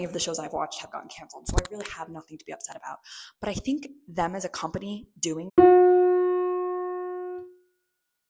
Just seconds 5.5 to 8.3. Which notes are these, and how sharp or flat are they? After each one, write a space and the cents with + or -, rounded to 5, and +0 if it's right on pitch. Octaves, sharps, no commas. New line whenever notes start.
F#4 -40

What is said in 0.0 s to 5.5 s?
of the shows I've watched have gotten canceled, so I really have nothing to be upset about. But I think them as a company doing